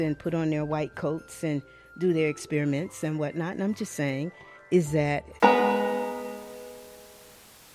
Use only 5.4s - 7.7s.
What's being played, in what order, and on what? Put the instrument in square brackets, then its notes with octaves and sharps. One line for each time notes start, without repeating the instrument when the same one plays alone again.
[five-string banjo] G#3 B3 B4 A#5